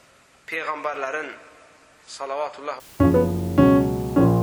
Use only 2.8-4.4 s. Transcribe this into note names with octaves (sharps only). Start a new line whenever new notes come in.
F#1 F#2 C#3 F3 C#4
B3
C#2 B2 F#3 C#4
A#1 A#2 F3 C#4